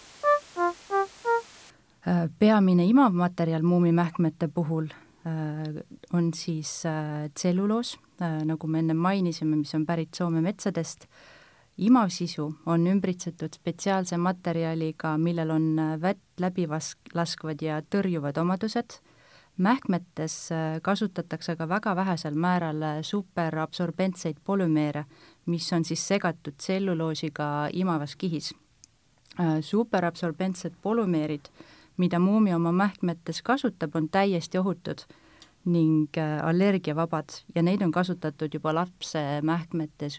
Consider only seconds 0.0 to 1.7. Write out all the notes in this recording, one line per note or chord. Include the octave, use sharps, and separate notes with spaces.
D5
F4
G4
A#4